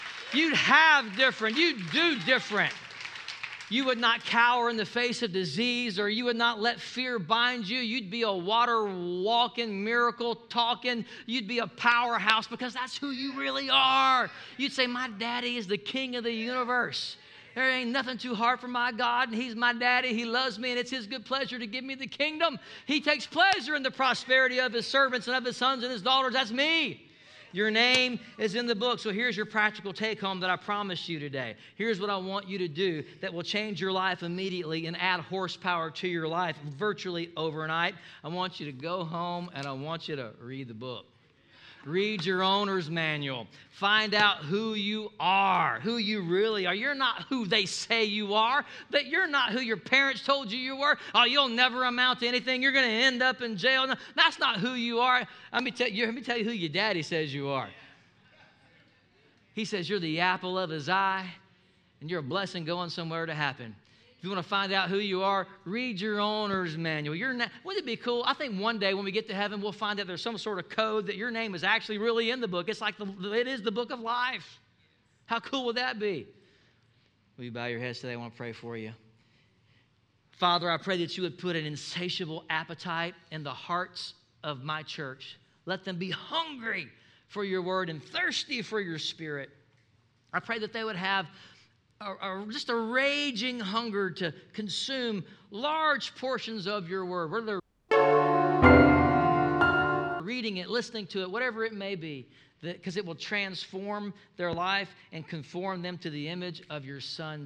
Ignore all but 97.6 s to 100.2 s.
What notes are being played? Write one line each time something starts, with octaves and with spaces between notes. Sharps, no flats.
D3 F4 F#4 A4 C#5
E2 C3 B3 D4 F6 C7
F6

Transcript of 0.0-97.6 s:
You'd have different. You'd do different. You would not cower in the face of disease or you would not let fear bind you. You'd be a water walking, miracle talking. You'd be a powerhouse because that's who you really are. You'd say, My daddy is the king of the universe. There ain't nothing too hard for my God, and He's my daddy. He loves me, and it's His good pleasure to give me the kingdom. He takes pleasure in the prosperity of His servants and of His sons and His daughters. That's me. Your name is in the book. So here's your practical take home that I promised you today. Here's what I want you to do that will change your life immediately and add horsepower to your life virtually overnight. I want you to go home and I want you to read the book. Read your owner's manual. Find out who you are, who you really are. You're not who they say you are, that you're not who your parents told you you were. Oh, you'll never amount to anything. You're going to end up in jail. No, that's not who you are. Let me, tell you, let me tell you who your daddy says you are. He says you're the apple of his eye, and you're a blessing going somewhere to happen. If you want to find out who you are, read your owner's manual. Your na- Wouldn't it be cool? I think one day when we get to heaven, we'll find out there's some sort of code that your name is actually really in the book. It's like the, it is the book of life. How cool would that be? Will you bow your heads today? I want to pray for you. Father, I pray that you would put an insatiable appetite in the hearts of my church. Let them be hungry for your word and thirsty for your spirit. I pray that they would have a, a, just a raging hunger to consume large portions of your word, whether they're